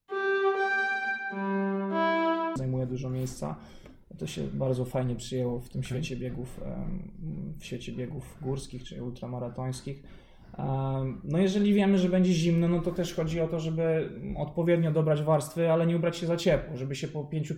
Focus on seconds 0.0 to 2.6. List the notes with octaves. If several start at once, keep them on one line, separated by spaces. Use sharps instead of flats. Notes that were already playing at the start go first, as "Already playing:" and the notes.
G4
G5
G3
E4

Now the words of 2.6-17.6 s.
zajmuje dużo miejsca. To się bardzo fajnie przyjęło w tym świecie biegów, w świecie biegów górskich czy ultramaratońskich. No jeżeli wiemy, że będzie zimno, no to też chodzi o to, żeby odpowiednio dobrać warstwy, ale nie ubrać się za ciepło, żeby się po 5